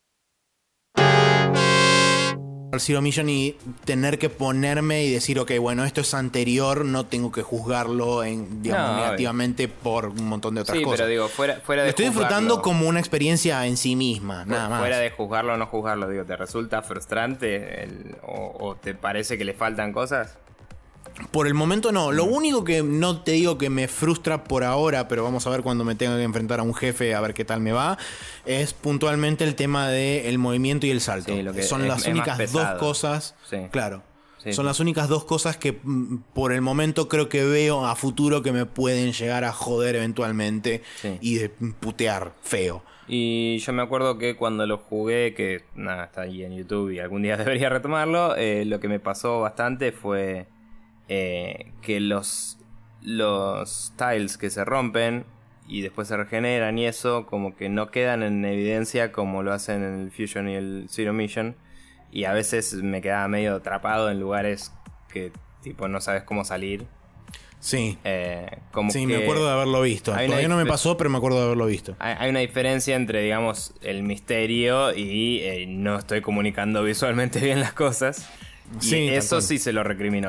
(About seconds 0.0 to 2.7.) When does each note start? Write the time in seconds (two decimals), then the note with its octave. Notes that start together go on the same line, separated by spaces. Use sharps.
0.97 F#2 C#3 G#3 A3 G4 G#4
1.54 C#4 C5